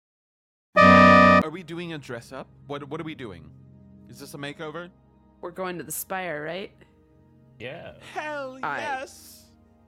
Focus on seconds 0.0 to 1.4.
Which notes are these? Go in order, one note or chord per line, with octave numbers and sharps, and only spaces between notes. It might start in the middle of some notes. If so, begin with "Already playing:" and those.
F#2 B3 D5 D#5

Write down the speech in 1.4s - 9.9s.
Are we doing a dress up? What What are we doing? Is this a makeover? We're going to the spire, right? Yeah. Hell I- yes.